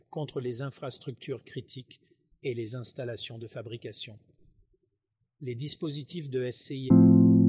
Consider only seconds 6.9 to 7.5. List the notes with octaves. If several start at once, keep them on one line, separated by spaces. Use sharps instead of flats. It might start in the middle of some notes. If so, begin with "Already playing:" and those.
Already playing: A2 F3 C4